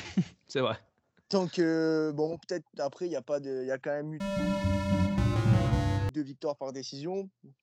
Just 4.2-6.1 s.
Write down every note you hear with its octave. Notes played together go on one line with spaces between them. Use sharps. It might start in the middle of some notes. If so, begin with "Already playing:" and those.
Already playing: G3
F#3 A#3 D4
F#2
F#3 A#3 D4
C2 A#2
A2
C3 F#3 A3
G2
C2 G2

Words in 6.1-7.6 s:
deux victoires par décision